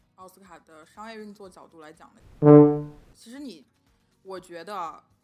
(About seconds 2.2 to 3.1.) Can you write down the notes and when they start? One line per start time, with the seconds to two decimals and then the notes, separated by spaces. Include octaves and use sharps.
2.42 D3